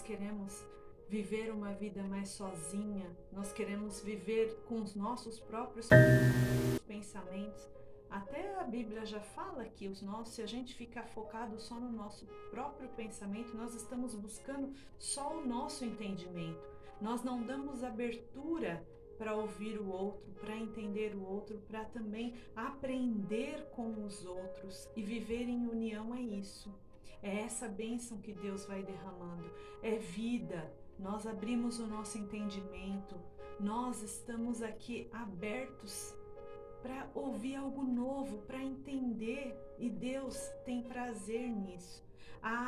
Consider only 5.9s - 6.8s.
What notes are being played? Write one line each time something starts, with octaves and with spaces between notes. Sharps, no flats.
C2 B2 D#5 G6 A6 A#6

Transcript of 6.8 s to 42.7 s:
pensamentos. Até a Bíblia já fala que os nossos, se a gente ficar focado só no nosso próprio pensamento, nós estamos buscando só o nosso entendimento. Nós não damos abertura para ouvir o outro, para entender o outro, para também aprender com os outros e viver em união é isso. É essa bênção que Deus vai derramando, é vida. Nós abrimos o nosso entendimento, nós estamos aqui abertos para ouvir algo novo, para entender, e Deus tem prazer nisso. A